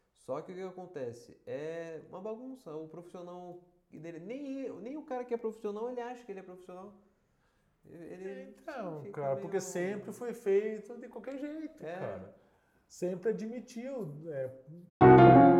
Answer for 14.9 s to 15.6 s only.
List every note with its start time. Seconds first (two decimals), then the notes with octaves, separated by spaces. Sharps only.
15.01 C2 F#4
15.18 F4
15.27 F3
15.35 C#4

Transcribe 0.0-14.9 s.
Só que o que acontece? É uma bagunça. O profissional dele, nem, nem o cara que é profissional, ele acha que ele é profissional. Ele, então, cara, meio... porque sempre foi feito de qualquer jeito, é. cara sempre admitiu, é,